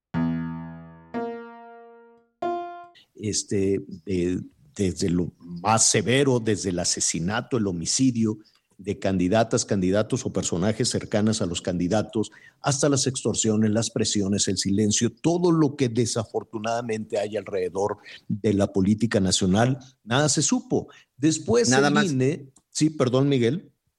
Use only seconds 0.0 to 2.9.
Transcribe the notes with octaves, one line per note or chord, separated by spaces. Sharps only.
E2
A#3
F4